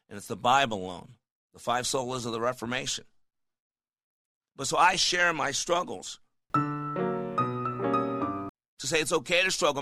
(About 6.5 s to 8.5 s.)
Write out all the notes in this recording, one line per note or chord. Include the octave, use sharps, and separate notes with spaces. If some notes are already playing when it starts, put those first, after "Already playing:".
D3 E6
F#3 A#3
B2 D#6
E6
G3 A#3 C#4
D#6
G2 D6